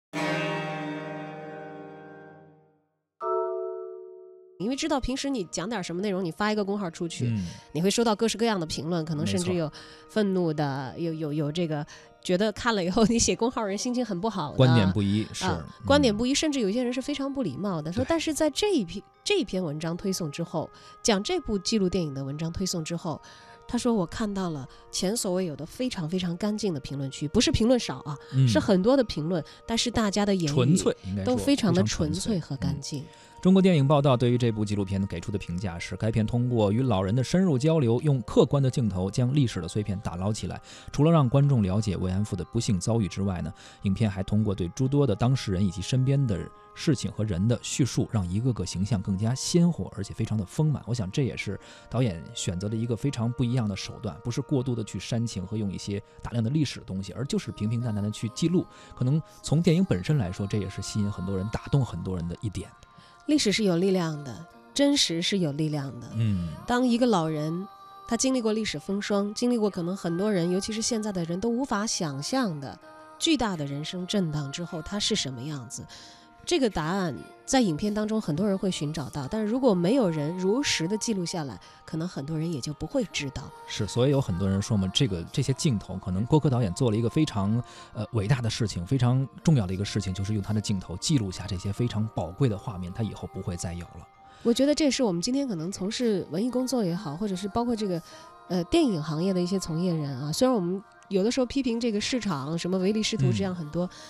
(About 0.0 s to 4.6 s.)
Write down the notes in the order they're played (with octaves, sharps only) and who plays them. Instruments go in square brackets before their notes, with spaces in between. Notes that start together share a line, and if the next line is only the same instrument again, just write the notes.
[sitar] G2 D#3 F3
[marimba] F#4 A4 E5 A#5 D6 E6